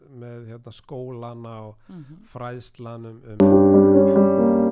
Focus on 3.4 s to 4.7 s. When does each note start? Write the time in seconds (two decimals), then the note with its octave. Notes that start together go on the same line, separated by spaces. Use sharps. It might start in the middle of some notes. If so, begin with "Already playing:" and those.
Already playing: G2 G3 C#4 G4
3.52 G4
3.74 G3
3.95 C#4
4.16 G3
4.38 A#3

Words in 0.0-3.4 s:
með hérna, skólana og mm -hmm. fræðslan um,